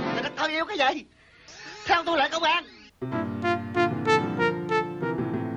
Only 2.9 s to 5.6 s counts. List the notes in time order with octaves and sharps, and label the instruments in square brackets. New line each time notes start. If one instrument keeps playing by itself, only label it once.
[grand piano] C3
[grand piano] G2 A#2 [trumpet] E4
[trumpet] F4
[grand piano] A#2 D3 [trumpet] F4
[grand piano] C3 E3
[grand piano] D3 F3 [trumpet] A4
[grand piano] G3
D3 F3
[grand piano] D3 F3 [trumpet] A#4
[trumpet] A4
[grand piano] C3 E3 [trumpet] A#4
[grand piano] A2 C3
A2 C3